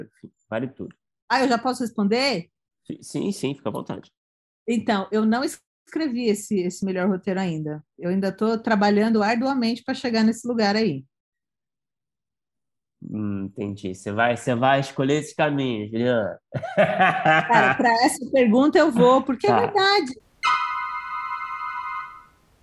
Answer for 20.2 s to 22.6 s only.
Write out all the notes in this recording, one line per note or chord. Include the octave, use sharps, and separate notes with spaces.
B5 C6 D#6 E6 F#6 C7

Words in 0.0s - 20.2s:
enfim, vale tudo. Ah, eu já posso responder? Sim, sim, fica à vontade. Então, eu não escrevi esse, esse melhor roteiro ainda. Eu ainda estou trabalhando arduamente para chegar nesse lugar aí. Hum, entendi. Você vai, você vai escolher esse caminho, Juliana. Cara, para essa pergunta eu vou, porque é tá. é verdade.